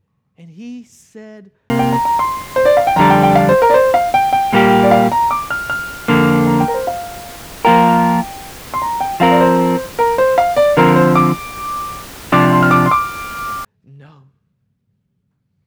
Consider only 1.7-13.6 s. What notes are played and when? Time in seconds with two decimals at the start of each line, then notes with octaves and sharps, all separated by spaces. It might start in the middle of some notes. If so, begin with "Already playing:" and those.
Already playing: C3 A#3
1.79 G5
1.93 A#5
2.05 A#5
2.19 C6
2.56 C5
2.65 D5
2.77 F5
2.87 G5
2.96 F2 D3 G3 D4 A#5
3.10 G5
3.23 G5
3.35 F5
3.49 C5
3.62 A#4
3.70 D5
3.74 C5
3.94 F5
4.14 G5
4.33 G5
4.53 A#2 G3 A#3 G4
4.83 D5
4.91 F5
5.12 A#5
5.31 D6
5.50 F6
5.70 F6
6.08 F2 D3 A#3
6.47 A#5
6.60 G5
6.68 A#4
6.74 C5
6.87 F5
7.65 F3 A#3 F4 A#4 G5
8.74 C6
8.82 A#5
9.00 G5
9.20 F3 C4 A#4 F5
9.31 D5
9.41 C5
9.99 A#4
10.18 C5
10.38 F5
10.56 D5
10.77 D3 F3 C4 A#4
10.96 C5
11.15 D6
12.32 C3 F3 D4 D6
12.53 C6
12.63 F6
12.71 D6
12.86 C6
12.91 D6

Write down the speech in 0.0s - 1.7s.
And he said